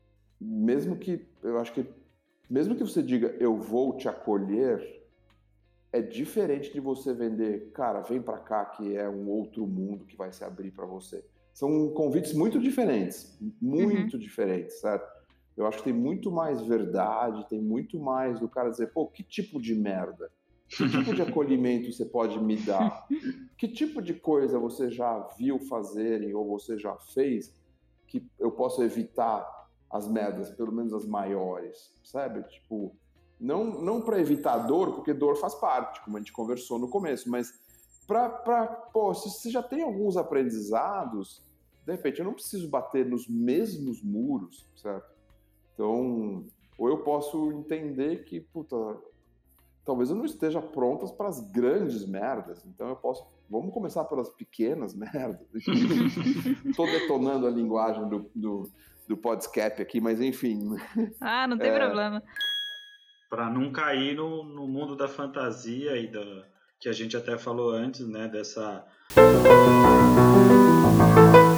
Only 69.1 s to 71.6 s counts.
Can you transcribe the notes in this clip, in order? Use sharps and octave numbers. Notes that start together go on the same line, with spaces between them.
B1 A4 C5
B2
C5
B2 B4
B2
B1
B1
B2
G3
B3
E3
A1
A1
E3 A4
B4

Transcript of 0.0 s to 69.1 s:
Mesmo que, eu acho que, mesmo que você diga, eu vou te acolher, é diferente de você vender, cara, vem para cá que é um outro mundo que vai se abrir para você. São convites muito diferentes, muito uhum. diferentes, certo? Eu acho que tem muito mais verdade, tem muito mais do cara dizer, pô, que tipo de merda? Que tipo de acolhimento você pode me dar? Que tipo de coisa você já viu fazerem ou você já fez que eu possa evitar as merdas, pelo menos as maiores, sabe? Tipo, não, não para evitar dor, porque dor faz parte, como a gente conversou no começo, mas para, pô, se você já tem alguns aprendizados, de repente eu não preciso bater nos mesmos muros, certo? Então, ou eu posso entender que, puta, talvez eu não esteja prontas para as grandes merdas, então eu posso, vamos começar pelas pequenas merdas. Estou detonando a linguagem do, do, do Podscap aqui, mas enfim. Ah, não tem é, problema para não cair no, no, mundo da fantasia e da que a gente até falou antes, né, dessa